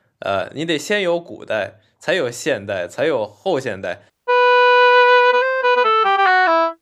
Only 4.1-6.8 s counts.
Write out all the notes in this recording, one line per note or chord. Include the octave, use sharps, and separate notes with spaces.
B4
B4
C5
B4
B4
A4
G4
G4
F#4
E4